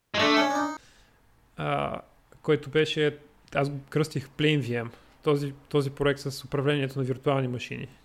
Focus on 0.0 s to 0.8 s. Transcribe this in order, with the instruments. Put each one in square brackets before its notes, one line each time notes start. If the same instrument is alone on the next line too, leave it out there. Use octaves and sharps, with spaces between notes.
[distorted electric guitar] G#3
[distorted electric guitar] A3 [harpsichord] D4
[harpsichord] C#4
D4
D#4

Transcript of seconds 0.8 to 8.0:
а, който беше, аз го кръстих PlaneVM, този, този проект с управлението на виртуални машини